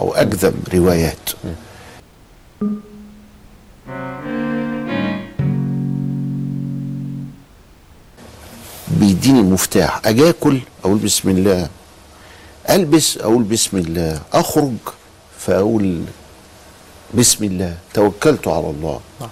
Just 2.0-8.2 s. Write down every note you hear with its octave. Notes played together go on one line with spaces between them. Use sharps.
G#3
C3 F#3
D3 A#3 C4
A2 D#3 G3 C#4 D#4 F4
C#3 F#3 A#3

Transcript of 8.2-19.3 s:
بيديني مفتاح. أجي أكل أقول بسم الله. ألبس أقول بسم الله. أخرج فأقول بسم الله. توكلت على الله.